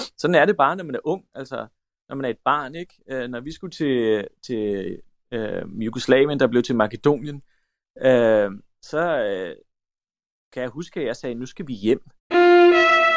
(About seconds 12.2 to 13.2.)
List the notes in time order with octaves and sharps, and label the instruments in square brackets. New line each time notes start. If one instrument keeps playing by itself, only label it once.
[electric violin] F4
E5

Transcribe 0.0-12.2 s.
sådan er det bare, når man er ung, altså når man er et barn, ikke? Øh, når vi skulle til, til øh, Jugoslavien, der blev til Makedonien, øh, så øh, kan jeg huske, at jeg sagde, nu skal vi hjem.